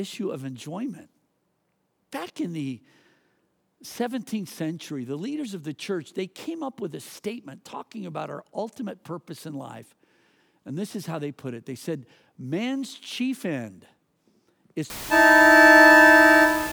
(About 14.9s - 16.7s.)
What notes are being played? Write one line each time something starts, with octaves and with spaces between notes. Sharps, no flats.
D#4 E4 A5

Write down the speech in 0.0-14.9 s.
issue of enjoyment. Back in the 17th century, the leaders of the church, they came up with a statement talking about our ultimate purpose in life. And this is how they put it. They said, man's chief end is